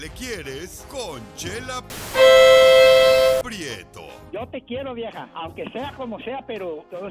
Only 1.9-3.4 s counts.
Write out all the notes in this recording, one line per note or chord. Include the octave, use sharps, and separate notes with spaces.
C5 E5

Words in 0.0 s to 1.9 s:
le quieres con Chela